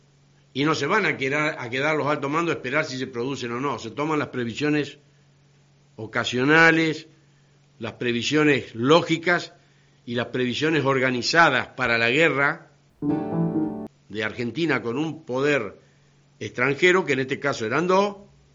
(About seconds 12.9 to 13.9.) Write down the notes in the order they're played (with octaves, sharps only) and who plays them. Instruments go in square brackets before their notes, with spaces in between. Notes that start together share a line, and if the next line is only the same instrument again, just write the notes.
[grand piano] D3
[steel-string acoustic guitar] A2 F#3 A3 D4 G4 [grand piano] D#3
[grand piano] E3
D#3